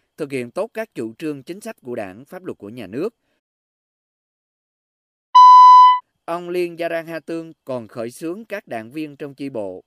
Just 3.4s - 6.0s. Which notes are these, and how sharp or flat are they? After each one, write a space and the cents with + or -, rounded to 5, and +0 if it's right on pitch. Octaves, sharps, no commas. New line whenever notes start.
B5 +20